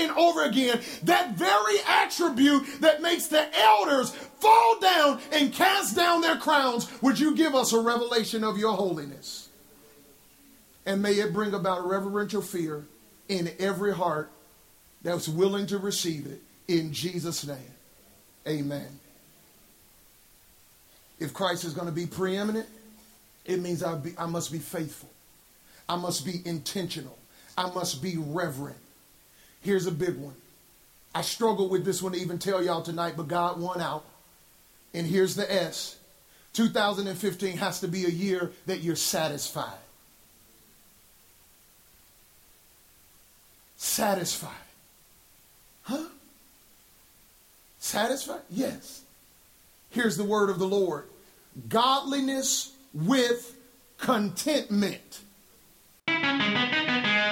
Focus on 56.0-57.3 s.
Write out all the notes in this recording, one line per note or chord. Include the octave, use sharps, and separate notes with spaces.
E4
C#4
G#3
B3
D#4
B3
G#3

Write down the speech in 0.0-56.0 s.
and over again. That very attribute that makes the elders fall down and cast down their crowns. Would you give us a revelation of your holiness? And may it bring about reverential fear in every heart that's willing to receive it. In Jesus' name, amen. If Christ is going to be preeminent, it means I, be, I must be faithful. I must be intentional. I must be reverent. Here's a big one. I struggle with this one to even tell y'all tonight, but God won out. And here's the S 2015 has to be a year that you're satisfied. Satisfied. Huh? Satisfied? Yes. Here's the word of the Lord godliness with contentment